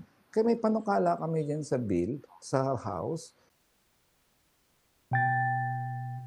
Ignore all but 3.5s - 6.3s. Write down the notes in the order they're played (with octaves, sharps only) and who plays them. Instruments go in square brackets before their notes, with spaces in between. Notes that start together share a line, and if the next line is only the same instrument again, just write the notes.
[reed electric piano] B2 G5 A6